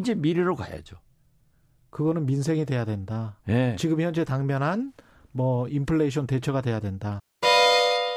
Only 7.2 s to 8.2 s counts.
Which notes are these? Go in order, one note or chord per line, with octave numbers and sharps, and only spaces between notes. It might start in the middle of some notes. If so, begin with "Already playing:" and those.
B4 D5 D#5 F5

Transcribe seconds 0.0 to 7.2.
이제 미래로 가야죠. 그거는 민생이 돼야 된다. 예. 지금 현재 당면한 뭐 인플레이션 대처가 돼야 된다.